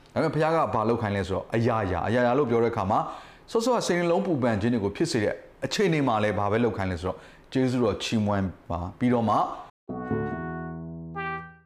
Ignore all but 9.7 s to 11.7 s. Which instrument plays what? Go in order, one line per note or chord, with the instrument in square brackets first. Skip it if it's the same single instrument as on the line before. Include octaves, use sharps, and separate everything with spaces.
[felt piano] B1 B2 [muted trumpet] F#4
[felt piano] D2 D3
E2 E3
[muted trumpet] G4